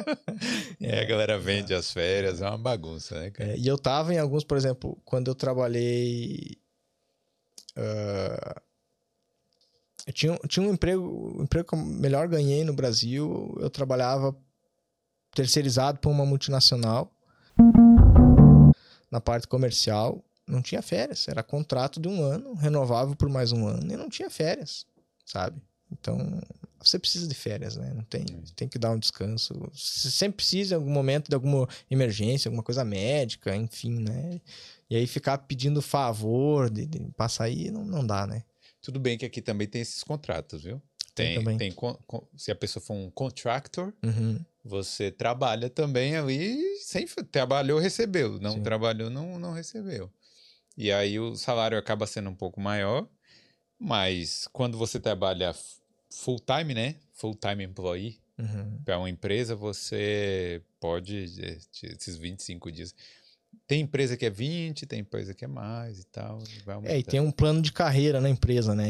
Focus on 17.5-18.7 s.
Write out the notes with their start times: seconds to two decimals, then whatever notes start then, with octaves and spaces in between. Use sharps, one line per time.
17.59 A#3
17.75 G#3 A#3
17.97 G#1 E2
18.15 D#1 D2 B3
18.37 D2 D3 G3 A#3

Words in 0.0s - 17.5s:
é, a galera vende as férias, é uma bagunça, né, cara? É, e eu tava em alguns, por exemplo, quando eu trabalhei. Uh, eu tinha, tinha um emprego, o emprego que eu melhor ganhei no Brasil. Eu trabalhava terceirizado para uma multinacional